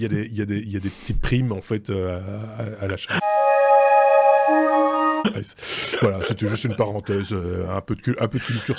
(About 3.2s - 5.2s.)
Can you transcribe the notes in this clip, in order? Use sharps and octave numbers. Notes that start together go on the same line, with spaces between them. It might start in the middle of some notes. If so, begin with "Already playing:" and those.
Already playing: D#5 G#5
C#5
C#5
C#5
C#5
C#5
D#4
D#6
D#4 G#5 C#6
D#4 A#5 D#6